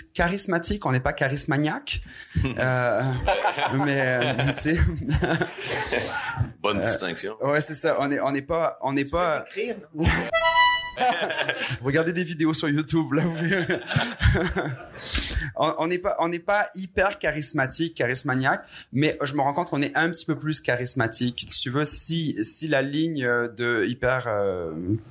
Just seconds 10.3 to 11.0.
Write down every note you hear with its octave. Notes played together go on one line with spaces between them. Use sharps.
E5
B5
B5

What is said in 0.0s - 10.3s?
charismatique. On n'est pas charismaniaque, euh, mais euh, tu sais, Bonne distinction. ouais, c'est ça. On est, on n'est pas, on n'est pas.